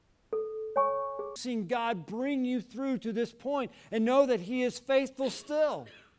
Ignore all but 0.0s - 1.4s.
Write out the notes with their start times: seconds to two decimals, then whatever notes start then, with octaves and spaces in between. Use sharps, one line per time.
0.33 A4
0.76 C#5 G#5 C#6
1.19 G#4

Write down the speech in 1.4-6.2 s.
seen God bring you through to this point, and know that He is faithful still.